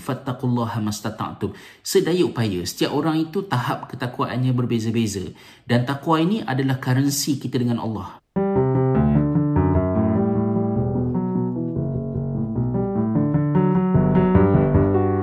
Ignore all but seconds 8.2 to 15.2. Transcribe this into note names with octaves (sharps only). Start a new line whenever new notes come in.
G3
C3
C3
D2
D3
D3
F#2
F#2
A2
G3
A2
G3
E1
B2
F#3
B2
E3
F#1
F#1
F#1
A2
B1
G3
A2
D3
D3
F#3
F#3
G1
F#3
G2
G1
G2
F#4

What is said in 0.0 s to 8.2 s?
Fattaqullaha mastata'tum sedaya upaya. Setiap orang itu tahap ketakwaannya berbeza-beza. Dan takwa ini adalah currency kita dengan Allah.